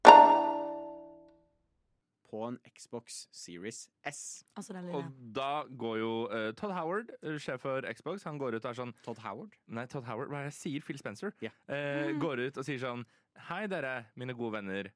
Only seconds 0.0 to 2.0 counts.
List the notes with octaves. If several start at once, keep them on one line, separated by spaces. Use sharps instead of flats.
E3 D4 A#5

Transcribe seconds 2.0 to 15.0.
på en Xbox Series S. Altså den Og da går jo uh, Todd Howard, eh, sjef for Xbox, han går ut og er sånn Todd Howard. Nei, Todd Howard, hva er det jeg sier? Phil Spencer. Yeah. Uh, Mm. Går ut og sier sånn Hei dere, mine gode venner.